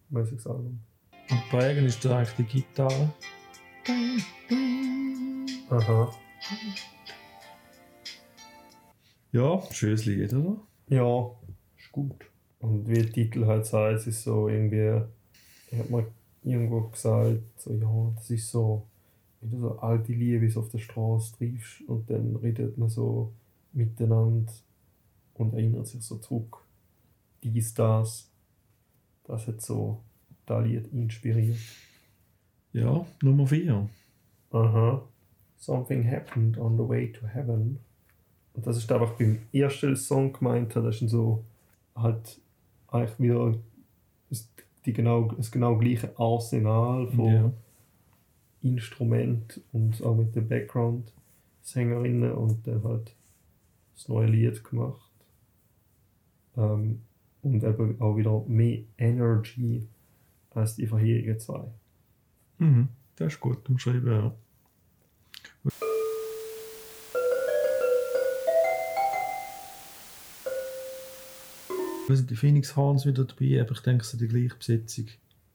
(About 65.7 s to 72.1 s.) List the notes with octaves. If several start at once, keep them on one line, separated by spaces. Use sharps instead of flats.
A4
B4
C5
D5
C5
B4
C5
E5
F#5
G5
F#5
C5
F#4
E4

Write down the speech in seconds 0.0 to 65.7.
mäßiges Album. Und prägend ist da eigentlich die Gitarre. Aha. Ja, schönes Lied, oder? Ja, ist gut. Und wie der Titel halt sagt, es ist so irgendwie, ich hab mal irgendwo gesagt, so, ja, das ist so, wie du so alte Liebe auf der Straße triffst und dann redet man so miteinander und erinnert sich so zurück. Dies, das. Das hat so das Lied inspiriert. Ja, Nummer 4. Aha. Something happened on the way to heaven. Und das ist einfach beim ersten Song gemeint, das ist so halt eigentlich wieder die genau, das genau gleiche Arsenal von Ja. Instrument und auch mit den Background-Sängerinnen und dann halt das neue Lied gemacht. Ähm, und eben auch wieder mehr Energy als die vorherigen zwei. Mhm. Das ist gut umschrieben, ja. Und